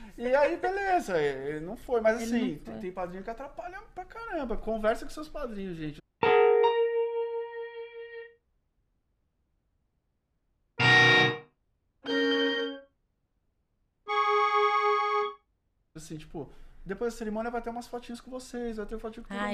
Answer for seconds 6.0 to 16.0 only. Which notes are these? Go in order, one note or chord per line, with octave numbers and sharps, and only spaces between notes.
G#4 A#4 F#5 A5
A#5
B2 D#3 A#4
C#4 A#4 G6
G#4 C#6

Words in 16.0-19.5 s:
Assim, tipo, depois da cerimônia vai ter umas fotinhas com vocês, vai ter fotinho com todo Ah,